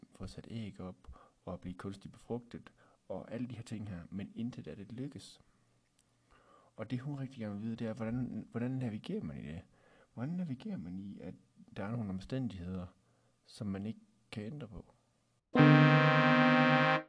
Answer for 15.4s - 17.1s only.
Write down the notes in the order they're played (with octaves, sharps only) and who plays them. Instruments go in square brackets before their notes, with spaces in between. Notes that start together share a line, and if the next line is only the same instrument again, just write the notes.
[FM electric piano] D3 B3 [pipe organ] D#3 C4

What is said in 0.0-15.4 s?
få sat æg op, og blive kunstigt befrugtet, og alle de her ting her, men intet af det lykkes. Og det hun rigtig gerne vil vide, det er, hvordan, hvordan navigerer man i det? Hvordan navigerer man i, at der er nogle omstændigheder, som man ikke kan ændre på?